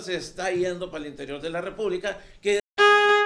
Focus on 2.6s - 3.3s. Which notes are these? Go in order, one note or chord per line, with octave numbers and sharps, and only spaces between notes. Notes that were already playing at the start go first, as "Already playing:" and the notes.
G#4